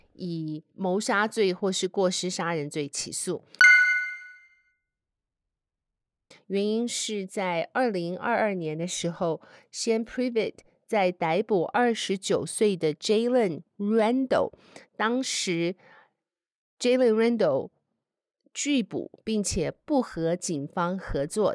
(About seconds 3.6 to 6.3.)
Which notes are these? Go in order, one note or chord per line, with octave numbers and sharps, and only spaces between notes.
F#6 C7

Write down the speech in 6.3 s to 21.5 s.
原因是在二零二二年的时候，Shane Privett 在逮捕二十九岁的 Jalen Randall，当时 Jalen Randall。拒捕，并且不和警方合作。